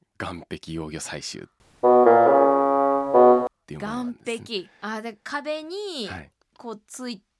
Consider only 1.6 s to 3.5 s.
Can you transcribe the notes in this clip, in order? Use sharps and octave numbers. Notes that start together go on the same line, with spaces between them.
B2
A#2
C#3
B2